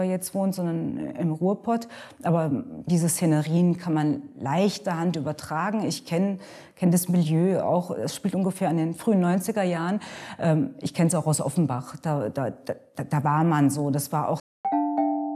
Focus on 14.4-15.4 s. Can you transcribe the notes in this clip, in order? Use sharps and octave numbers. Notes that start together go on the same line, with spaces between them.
G5
D4 F5 A5
D4 E5 G5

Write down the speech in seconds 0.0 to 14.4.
jetzt wohnt, sondern im Ruhrpott. Aber diese Szenerien kann man leichter Hand übertragen. Ich kenne kenn das Milieu auch, es spielt ungefähr in den frühen 90er Jahren. Ähm, ich kenne es auch aus Offenbach, da, da, da, da war man so. Das war auch